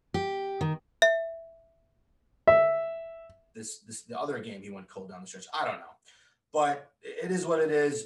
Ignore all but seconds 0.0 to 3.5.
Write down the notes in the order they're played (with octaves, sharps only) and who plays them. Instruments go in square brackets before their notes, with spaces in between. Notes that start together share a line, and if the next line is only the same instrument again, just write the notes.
[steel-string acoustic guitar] G4
D#3
[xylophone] E5
[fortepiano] E5